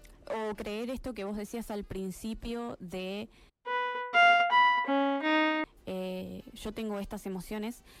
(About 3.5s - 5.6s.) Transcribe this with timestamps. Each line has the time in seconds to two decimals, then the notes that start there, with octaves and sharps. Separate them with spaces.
3.66 B4
4.14 F5
4.52 B5
4.87 C#4
5.22 D#4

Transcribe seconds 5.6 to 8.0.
eh, yo tengo estas emociones,